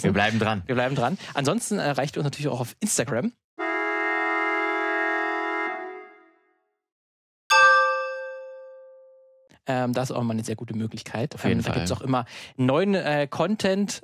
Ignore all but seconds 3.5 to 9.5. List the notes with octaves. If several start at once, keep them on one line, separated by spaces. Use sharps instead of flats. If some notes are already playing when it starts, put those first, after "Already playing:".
E4 F#4 G#4 F5
C5 A5 D6 G6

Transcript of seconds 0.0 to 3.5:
Wir bleiben dran. Wir bleiben dran. Ansonsten äh, reicht ihr uns natürlich auch auf Instagram.